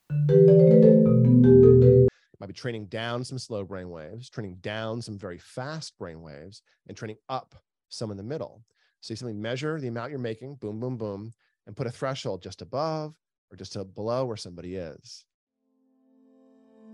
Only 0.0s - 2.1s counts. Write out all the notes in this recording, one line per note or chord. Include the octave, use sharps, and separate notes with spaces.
D3
E3 G4 B4
E3 D5
C5
A3 B4
A3 A4 C5
B2
B3
E2 G4
B2 A4
C3 G4 B4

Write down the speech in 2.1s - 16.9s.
You might be training down some slow brain waves, training down some very fast brain waves, and training up some in the middle. So you simply measure the amount you're making, boom, boom, boom, and put a threshold just above or just below where somebody is.